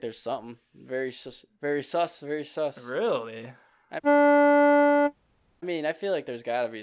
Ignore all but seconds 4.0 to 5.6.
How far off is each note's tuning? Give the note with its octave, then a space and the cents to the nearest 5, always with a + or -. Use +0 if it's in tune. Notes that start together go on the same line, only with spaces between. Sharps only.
D4 -25